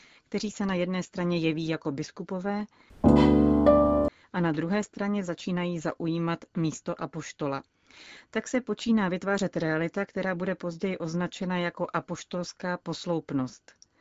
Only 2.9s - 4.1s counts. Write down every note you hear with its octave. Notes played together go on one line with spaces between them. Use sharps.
D2 D3 B3
D5